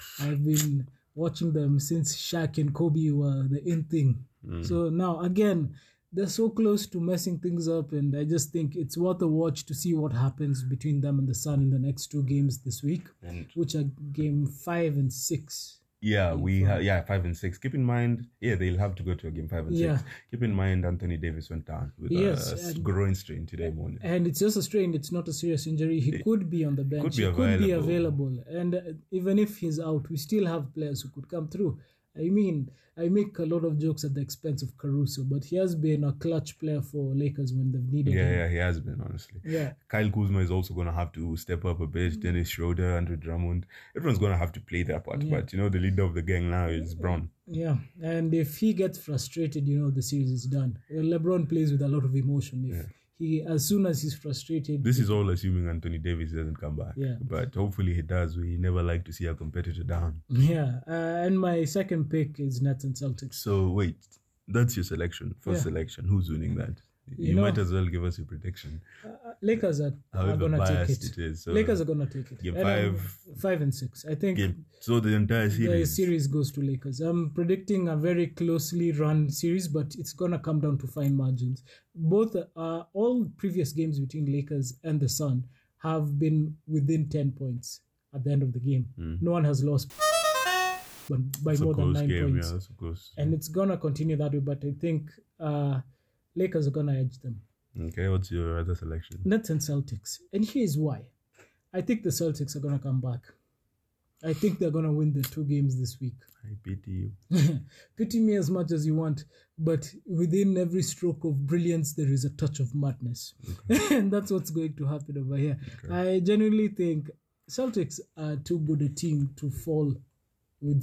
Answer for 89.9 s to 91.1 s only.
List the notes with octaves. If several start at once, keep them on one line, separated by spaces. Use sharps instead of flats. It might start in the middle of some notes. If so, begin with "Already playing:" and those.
D#5
E5
D#5
C5
F#4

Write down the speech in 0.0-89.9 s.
I've been watching them since Shaq and Kobe were the in thing. So now, again, they're so close to messing things up, and I just think it's worth a watch to see what happens between them and the Sun in the next two games this week, And which are game five and six. yeah, we have yeah five and six. Keep in mind, yeah, they'll have to go to a game five and Yeah. six. Keep in mind, Anthony Davis went down with Yes, a groin strain today morning. And it's just a strain. It's not a serious injury. He could be on the bench. be he could be available. available. And uh, even if he's out, we still have players who could come through. I mean, I make a lot of jokes at the expense of Caruso, but he has been a clutch player for Lakers when they've needed Yeah, him. yeah, yeah, he has been honestly. Yeah. Kyle Kuzma is also going to have to step up a bit. Dennis Schroeder, Andre Drummond, everyone's going to have to play their part. But you know, the leader of the gang now is Brown. Yeah, and if he gets frustrated, you know the series is done. Uh, LeBron plays with a lot of emotion. If he, as soon as he's frustrated, This is all assuming Anthony Davis doesn't come back. Yeah. But hopefully he does. We never like to see a competitor down. yeah. Uh, and my second pick is Nets and Celtics. So wait, that's your selection. First Yeah. selection. Who's winning that? You, You know- might as well give us your prediction. Uh, Lakers are, are gonna take it. it is. So Lakers are gonna take it. Game And five- five and six. I think game, so the entire the series. series goes to Lakers. I'm predicting a very closely run series, but it's gonna come down to fine margins. Both uh, all previous games between Lakers and the Sun have been within ten points at the end of the game. No one has lost